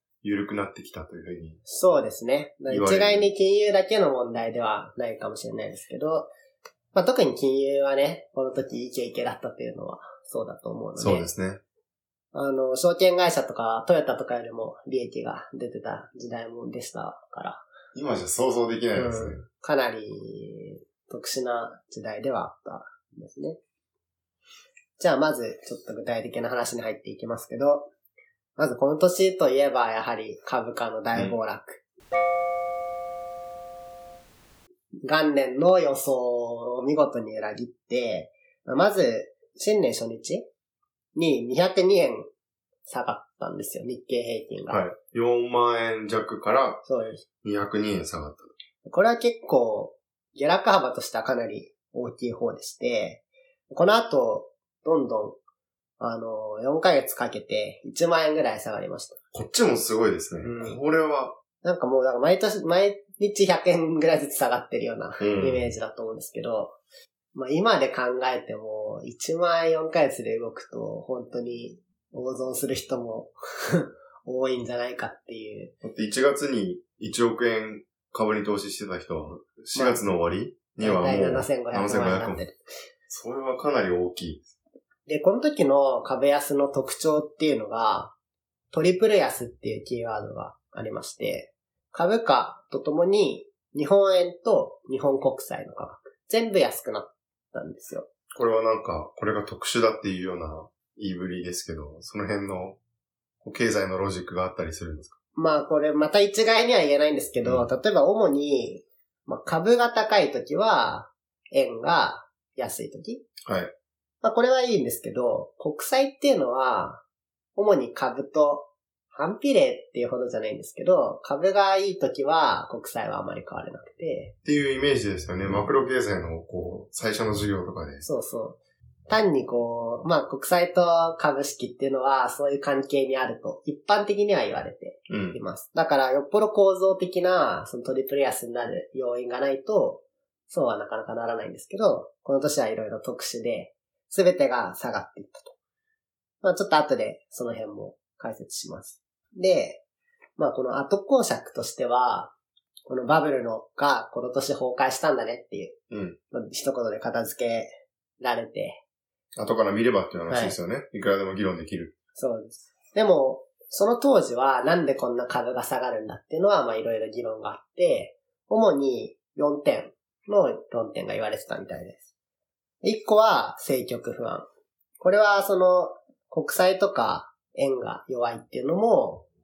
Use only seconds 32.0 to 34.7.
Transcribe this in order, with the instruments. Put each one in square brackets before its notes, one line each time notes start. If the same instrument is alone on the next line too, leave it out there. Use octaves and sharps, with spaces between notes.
[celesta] C5 F5 D6 C#7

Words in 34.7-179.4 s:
元年の予想を見事に裏切って、まず新年初日 に202円 下がったんですよ、日経平均が。はい。4万円弱からそうです。202円下がった。これは結構、下落幅としてはかなり大きい方でして、この後、どんどん、あの、4ヶ月かけて1万円ぐらい下がりました。こっちもすごいですね。うんこれは、なんかもう、なんか毎年、毎日100円ぐらいずつ下がってるようなうイん。メージだと思うんですけど、まあ今で考えても、1万円4ヶ月で動くと、本当に 大損する人も多いんじゃないかっていう。だって1月に1億円株に投資してた人は、4月の終わりにはもう、大体7500万円になってる。それはかなり大きい。で、この時の株安の特徴っていうのが、トリプル安っていうキーワードがありまして、株価とともに日本円と日本国債の価格、全部安くなったんですよ。これはなんか、これが特殊だっていうような言いぶりですけど、その辺の経済のロジックがあったりするんですか？まあこれまた一概には言えないんですけど、うん例えば主に、まあ、株が高い時は円が安い時はい。まあこれはいいんですけど、国債っていうのは、主に株と反比例っていうほどじゃないんですけど、株がいい時は国債はあまり変われなくて、っていうイメージですよね。マクロ経済の、こう、最初の授業とかで。そうそう。単にこう、まあ国債と株式っていうのはそういう関係にあると一般的には言われてうんい。ます。だからよっぽど構造的なそのトリプル安になる要因がないと、そうはなかなかならないんですけど、この年はいろいろ特殊で、すべてが下がっていったと。まあちょっと後でその辺も解説します。で、まあこの後公爵としては、このバブルのがこの年崩壊したんだねっていう、うん。まあ一言で片付けられて、後から見ればっていう話ですよね。い、くらでも議論できる。そうです。でも、その当時はなんでこんな株が下がるんだっていうのは、まあいろいろ議論があって、主に4点 の論点が言われてたみたいです。1個は政局不安。これはその国債とか円が弱いっていうのも、